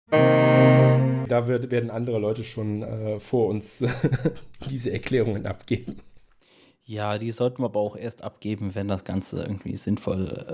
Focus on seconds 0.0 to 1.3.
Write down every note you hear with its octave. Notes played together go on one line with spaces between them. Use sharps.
C3 D#3 A#3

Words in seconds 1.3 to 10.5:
da wird, werden andere Leute schon äh, vor uns diese Erklärungen abgeben. Ja, die sollten wir aber auch erst abgeben, wenn das Ganze irgendwie sinnvoll